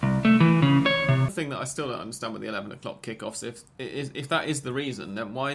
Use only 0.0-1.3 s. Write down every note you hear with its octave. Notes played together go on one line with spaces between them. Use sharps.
C2
A3
E3
C#3
C#5
C3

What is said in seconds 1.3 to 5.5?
thing that I still don't understand with the 11 o'clock kickoffs, if, if if that is the reason, then why